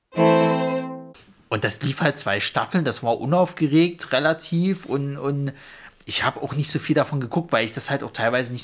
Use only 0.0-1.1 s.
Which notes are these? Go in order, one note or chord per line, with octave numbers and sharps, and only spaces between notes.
E3 A3 C4 E4 C5